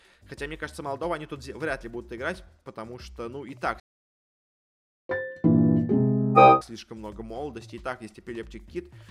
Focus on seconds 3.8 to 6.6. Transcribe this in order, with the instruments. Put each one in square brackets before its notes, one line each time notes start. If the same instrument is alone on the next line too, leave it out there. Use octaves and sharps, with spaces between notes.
[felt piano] C5 A6
G2 A#2 E3
C3 G#3 G#4
[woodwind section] C2 G5 D#6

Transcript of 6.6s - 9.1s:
слишком много молодости, и так есть эпилептик кит.